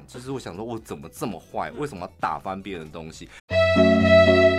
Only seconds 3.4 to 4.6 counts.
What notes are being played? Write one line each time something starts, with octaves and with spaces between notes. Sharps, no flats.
F#2 E5
F#3 A3 C#4 F#4
F#2 E5
F#3 A3 C#4 F#4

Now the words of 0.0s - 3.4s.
就是我想说，我怎么这么坏？为什么要打翻别人的东西？